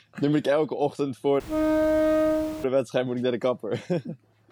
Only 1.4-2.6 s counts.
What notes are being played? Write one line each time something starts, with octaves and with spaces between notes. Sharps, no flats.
D#4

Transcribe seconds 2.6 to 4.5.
de wedstrijd moet ik naar de kapper.